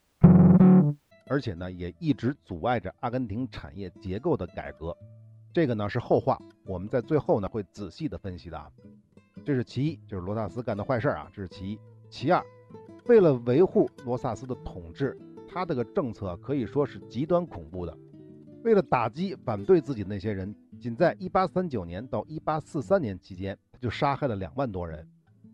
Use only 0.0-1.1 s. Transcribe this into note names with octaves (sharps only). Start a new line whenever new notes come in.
F#2 C#3 E3 F#3
D3 E3 F#3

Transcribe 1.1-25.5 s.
而且呢，也一直阻碍着阿根廷产业结构的改革。这个呢是后话，我们在最后呢会仔细的分析的啊。这是其一，就是罗萨斯干的坏事啊，这是其一。其二，为了维护罗萨斯的统治，他这个政策可以说是极端恐怖的。为了打击反对自己的那些人，仅在1839年到1843年期间，他就杀害了两万多人。